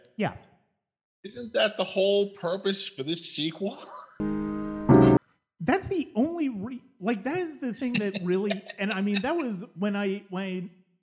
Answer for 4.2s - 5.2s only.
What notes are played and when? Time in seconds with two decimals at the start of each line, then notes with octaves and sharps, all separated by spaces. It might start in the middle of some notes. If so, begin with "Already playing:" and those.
Already playing: D#3 G#3 D#4
4.89 C#2 C3 D#3 F#3 C#4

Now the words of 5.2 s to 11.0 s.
That's the only re- like that is the thing that really and I mean that was when I when I